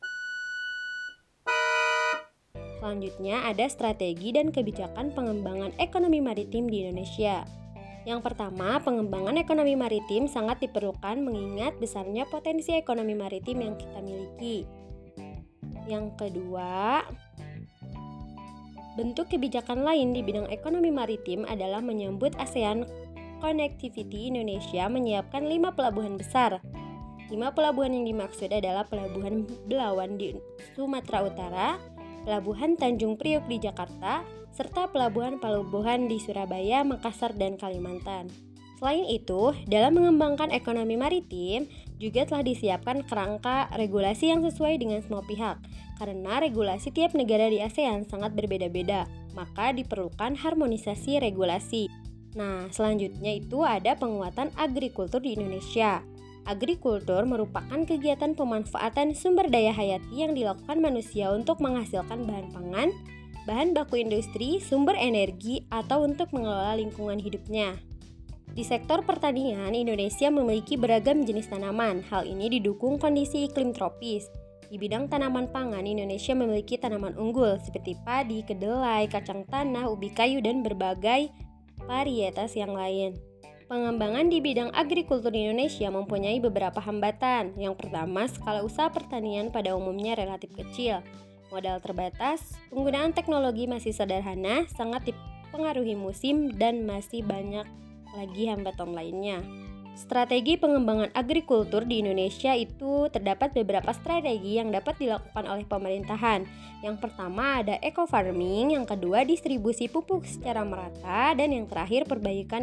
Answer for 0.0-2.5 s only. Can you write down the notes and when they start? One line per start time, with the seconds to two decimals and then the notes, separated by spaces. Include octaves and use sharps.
0.03 F#6
1.47 A#4 D#5 B5 D#6 F#6